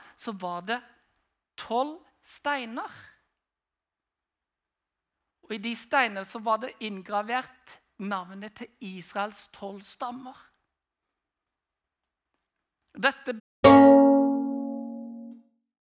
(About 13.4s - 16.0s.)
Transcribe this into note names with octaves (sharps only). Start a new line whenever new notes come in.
A#3 C#4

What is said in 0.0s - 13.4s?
så var det tolv steiner. Og I de steinene så var det inngravert navnet til Israels tolv stammer. Dette